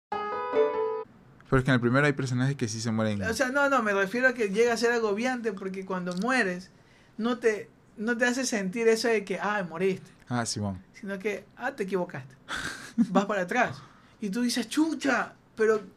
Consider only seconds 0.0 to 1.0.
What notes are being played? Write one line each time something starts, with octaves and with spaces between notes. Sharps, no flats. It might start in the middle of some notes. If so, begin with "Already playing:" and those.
G#3 G#4
B4
D4 A4 B4
A4